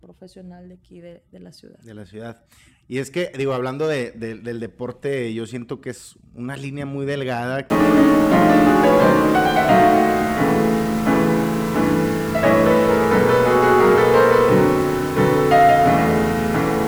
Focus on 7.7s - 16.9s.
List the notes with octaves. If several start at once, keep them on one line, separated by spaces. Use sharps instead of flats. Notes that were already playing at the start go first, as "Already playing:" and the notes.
Already playing: D#2 C#3 F3 A3 C#4 D#4
D4
D4
C#4 D#4
D#2 C#3 F3 A3 D#4 F4
D4
F#4 G#4
B4 C#5
D#2 D#3 F#3 A3 C5 D5
F#5
G5
E5 F#5
D#2 D#3 F#3 A3 D#5 F5
D2 C#3 E3 A3
D2 C#3 E3 A3
G2 E3 A3
E5
G2 E3 A3 C#5 D#5
A4 B4
G#4 A#4
C#2 B2 F#3 A#3 A4 B4
A4 B4
F#4 G#4
F#4 G#4
C#2 B2 F#3 A#3 G#4 A#4
A4 B4
A#4 C5
A4 B4
F2 D3 F#3
F2 D3 F#3 A4 B4
D#5 F5
D#5 F5
E2 C#3 E3 A3
E2 C#3 E3 A3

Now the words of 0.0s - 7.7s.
profesional de aquí de, de la ciudad. de la ciudad. Y es que, digo, hablando de- de- del deporte, yo siento que es una línea muy delgada